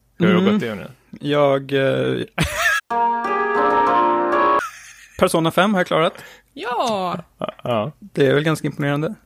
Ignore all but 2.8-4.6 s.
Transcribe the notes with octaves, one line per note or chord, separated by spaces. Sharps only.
A#3
G4 G#4
A#3 C4 D4
A4 A#5
F3 A#3 F4
E4 G#4 C#5 D5